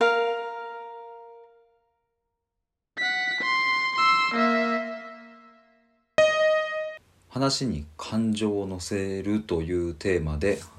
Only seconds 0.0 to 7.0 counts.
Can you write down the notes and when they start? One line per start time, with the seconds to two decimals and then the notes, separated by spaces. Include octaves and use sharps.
0.01 A#4 F5
2.98 F#5 B6
3.41 C6
3.96 C6 E6
4.34 A#3 E5
6.18 D#5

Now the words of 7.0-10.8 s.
話に感情を乗せるというテーマで、